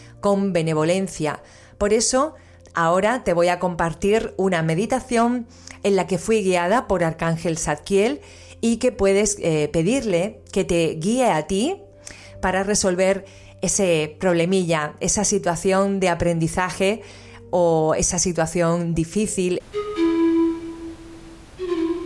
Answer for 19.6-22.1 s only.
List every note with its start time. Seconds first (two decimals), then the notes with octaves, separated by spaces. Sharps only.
19.73 G#4
19.96 E4
21.59 F#4
21.67 F4
21.76 E4